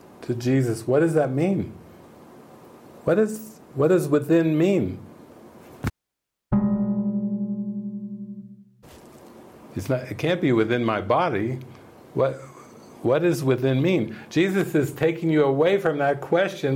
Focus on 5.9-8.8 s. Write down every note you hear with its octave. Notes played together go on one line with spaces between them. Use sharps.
B2 G3 G#3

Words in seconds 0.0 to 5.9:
to Jesus, what does that mean? What, is, what does within mean?